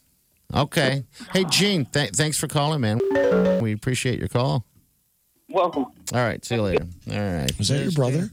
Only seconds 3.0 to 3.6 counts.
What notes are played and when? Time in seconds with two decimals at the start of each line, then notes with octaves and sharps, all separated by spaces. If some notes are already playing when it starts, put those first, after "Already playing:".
Already playing: G4
3.11 C#4 C#5
3.24 B4
3.31 F#3 A4
3.45 C#5